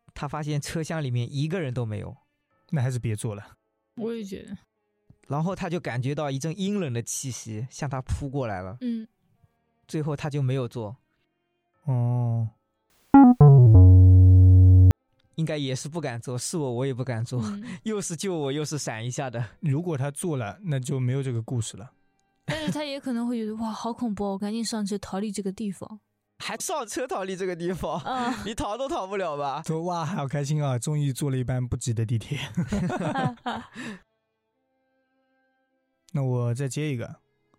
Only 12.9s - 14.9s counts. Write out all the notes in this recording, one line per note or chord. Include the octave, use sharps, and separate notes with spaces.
C#4
B3
D3
C#3
B2
A2
F#2